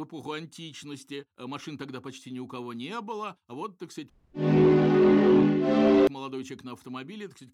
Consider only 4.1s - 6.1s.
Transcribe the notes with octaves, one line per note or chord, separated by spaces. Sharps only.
D#3 G#3 B3 D4 F#4
A3 D4 G4 C5 E5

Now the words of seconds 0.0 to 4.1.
эпоху античности. Э, машин тогда почти ни у кого не было. А вот, так сказать,